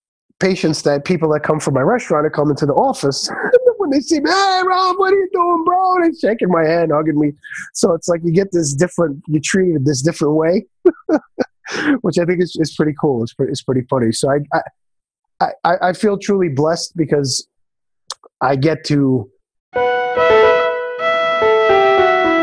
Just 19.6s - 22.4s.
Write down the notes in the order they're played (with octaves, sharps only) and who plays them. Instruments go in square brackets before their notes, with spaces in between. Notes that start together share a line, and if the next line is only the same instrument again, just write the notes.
[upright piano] B4 [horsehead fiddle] F#5
[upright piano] B4 [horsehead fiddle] E5
[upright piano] A4
B4
[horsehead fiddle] E5
[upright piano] A4
G4
F#4
E4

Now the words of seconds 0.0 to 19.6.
patients that people that come from my restaurant are coming to the office. And when they see me, hey, Rob, what are you doing, bro? And They're shaking my hand, hugging me. So it's like you get this different, you treat it this different way, which I think is, is pretty cool. It's pretty, it's pretty funny. So I, I, I, I feel truly blessed because I get to,